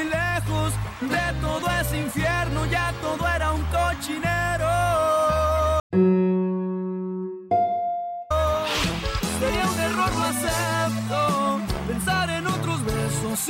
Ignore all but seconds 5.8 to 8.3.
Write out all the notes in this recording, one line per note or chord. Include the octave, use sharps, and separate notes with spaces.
F#3
F5